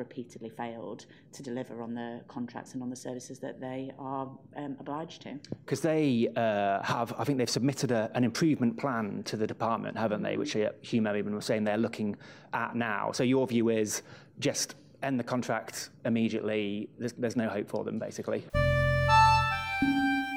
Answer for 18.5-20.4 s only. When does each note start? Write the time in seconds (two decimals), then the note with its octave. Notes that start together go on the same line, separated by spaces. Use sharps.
18.54 F1 D5
19.08 A5 E6
19.51 G5
19.82 C#4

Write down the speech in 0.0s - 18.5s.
repeatedly failed to deliver on the contracts and on the services that they are um, obliged to. Because they uh, have, I think they've submitted a, an improvement plan to the department, haven't they? Which uh, Huw Merriman was saying they're looking at now. So your view is just end the contract immediately. There's, there's no hope for them, basically.